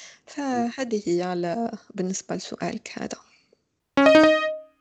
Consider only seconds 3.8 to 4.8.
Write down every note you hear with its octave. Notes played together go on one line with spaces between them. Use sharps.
C#4
D#5
D#4
D#5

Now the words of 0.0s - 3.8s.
فهذه هي على بالنسبة لسؤالك هذا.